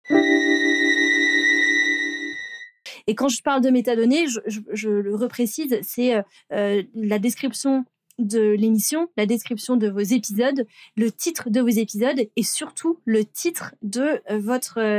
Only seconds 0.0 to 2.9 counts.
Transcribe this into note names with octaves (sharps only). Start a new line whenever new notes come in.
D4 E4 G4 A#6 B6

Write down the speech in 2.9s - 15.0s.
Et quand je parle de métadonnées, je, le reprécise, c'est la description de l'émission, la description de vos épisodes, le titre de vos épisodes et surtout le titre de votre